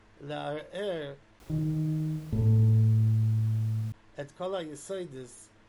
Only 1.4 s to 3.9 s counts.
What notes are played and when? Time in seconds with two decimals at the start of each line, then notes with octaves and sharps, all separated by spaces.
1.50 D#3
2.32 A2